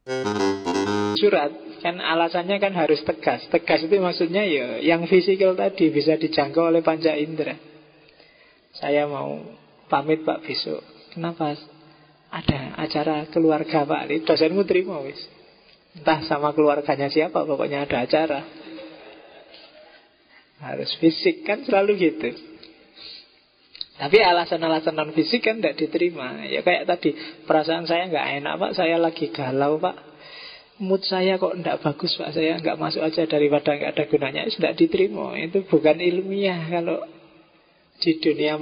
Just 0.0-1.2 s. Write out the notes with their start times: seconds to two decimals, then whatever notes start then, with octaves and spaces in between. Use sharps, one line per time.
0.08 C3
0.24 G#2
0.34 G#2
0.38 G2
0.66 F2
0.73 G2
0.85 G#2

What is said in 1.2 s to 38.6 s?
surat, kan alasannya kan harus tegas. Tegas itu maksudnya ya yang fisikal tadi bisa dijangkau oleh panca indera. Saya mau pamit Pak besok. Kenapa? Ada acara keluarga Pak. Ini dosenmu terima wis. Entah sama keluarganya siapa, pokoknya ada acara. Harus fisik kan selalu gitu. Tapi alasan-alasan non fisik kan tidak diterima. Ya kayak tadi, perasaan saya nggak enak pak, saya lagi galau pak. Mood saya kok tidak bagus pak, saya nggak masuk aja daripada nggak ada gunanya. Tidak diterima. Itu bukan ilmiah kalau di dunia